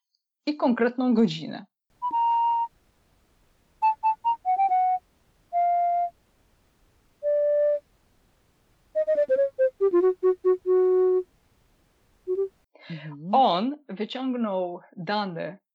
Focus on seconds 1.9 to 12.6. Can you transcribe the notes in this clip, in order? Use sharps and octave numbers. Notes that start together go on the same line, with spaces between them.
B5
A#5
A5
A5
A#5
F#5
G5
F#5
F5
D5
D#5
D#5
D5
C5
C#5
C5
G4
F4
F#4
F#4
F#4
F#4
F#4
G4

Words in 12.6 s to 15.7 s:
Mhm. On wyciągnął dane